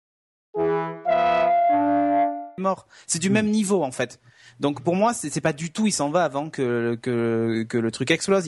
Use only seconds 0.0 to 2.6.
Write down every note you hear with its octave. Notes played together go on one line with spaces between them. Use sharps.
E3 G#4
F3 B3 E5 F5
D4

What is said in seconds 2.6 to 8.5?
mort. C'est du mm. même niveau en fait. Donc pour moi, c'est pas du tout. Il s'en va avant que, que que le truc explose.